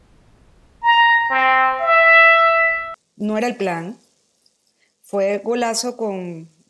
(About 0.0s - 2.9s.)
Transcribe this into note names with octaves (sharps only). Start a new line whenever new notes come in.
A#5
C4
E5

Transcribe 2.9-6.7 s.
no era el plan, fue golazo con